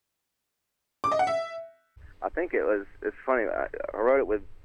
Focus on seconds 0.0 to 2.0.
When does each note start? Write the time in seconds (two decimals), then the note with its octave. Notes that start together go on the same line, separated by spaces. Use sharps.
1.04 D6
1.12 D#5
1.19 F#5
1.27 E5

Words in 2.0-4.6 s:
I think it was. It's funny. I, I wrote it with